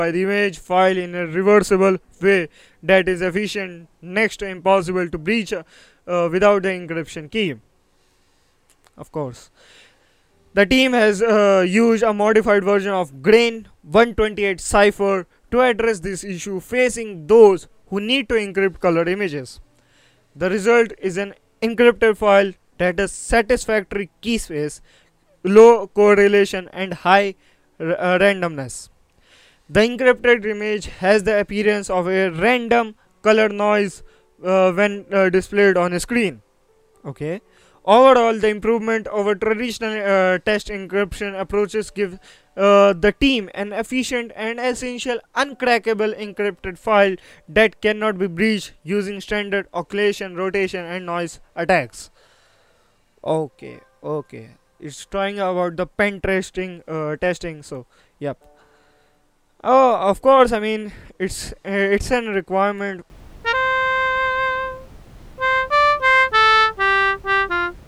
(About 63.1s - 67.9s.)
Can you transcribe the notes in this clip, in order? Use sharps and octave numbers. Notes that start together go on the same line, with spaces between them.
A#4
C5
C5
D5
C5
A4
G4
G4
F4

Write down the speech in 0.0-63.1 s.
by the image file in a reversible way that is efficient, next to impossible to breach uh, without the encryption key. Of course. The team has uh, used a modified version of Grain 128 cipher to address this issue facing those who need to encrypt colored images. The result is an encrypted file that has satisfactory key space low correlation and high uh, randomness. The encrypted image has the appearance of a random color noise uh, when uh, displayed on a screen. Okay. Overall, the improvement over traditional uh, test encryption approaches give uh, the team an efficient and essential uncrackable encrypted file that cannot be breached using standard occlusion, rotation, and noise attacks. Okay, okay it's talking about the pen testing uh, testing so yep. Oh of course i mean it's uh, it's a requirement